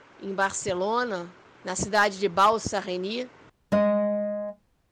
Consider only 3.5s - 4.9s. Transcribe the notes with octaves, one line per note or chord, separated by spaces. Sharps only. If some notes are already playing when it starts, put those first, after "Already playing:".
G#3 D#5